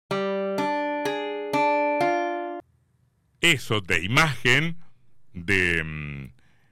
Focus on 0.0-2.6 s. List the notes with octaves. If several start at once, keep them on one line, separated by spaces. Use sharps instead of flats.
G3
D4
G#4
D4
F4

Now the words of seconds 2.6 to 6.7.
eso de imagen, de, mm,